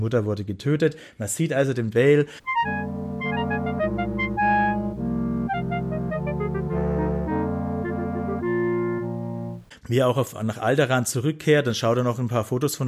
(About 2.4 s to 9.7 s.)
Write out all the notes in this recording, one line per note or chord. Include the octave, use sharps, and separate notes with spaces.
C6
A#5
F2 D3 G3 A#3 G#5
F2 D3 G3 A#3 C6
G#5
A#5
G#5
F5
C2 A#2 G#3 D#5
F5
C6
C2 A#2 G#3 G#5
C2 C3 F3 A#3
G5
C2 C3 F3 A#3 F5
F5
D#5
D2 D3 F3 D#5
D5
G#4
G4
D2 D3 F3 F4
D#4
F2 D3 G3 A#3 D#4
F2 D3 G3 A#3 F4
F4
F4
G4
A#2 F3 A#3 F4
A#2 F3 A#3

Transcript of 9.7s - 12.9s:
wie er auch auf, nach Alderan zurückkehrt, dann schaut er noch ein paar Fotos von